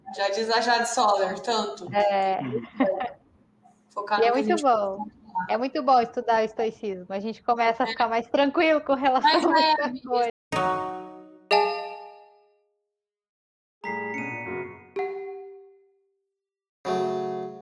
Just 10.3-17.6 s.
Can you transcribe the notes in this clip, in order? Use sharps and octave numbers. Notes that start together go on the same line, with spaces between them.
F#3 D#4
G#4 D#5 F5 G#5 A5
A2 G3 G#4 A#5 B6 C7
B2 C#4 D4 C#7 D#7
A#2
F#2 C#3 B3 F#4
G4 F#5
C#3 F#3 A3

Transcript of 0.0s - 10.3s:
Já diz a Jade Soller, tanto. É. Focado E é no a muito bom. É muito bom estudar o estoicismo. A gente começa a ficar mais tranquilo com relação Mais a muita leve, coisa.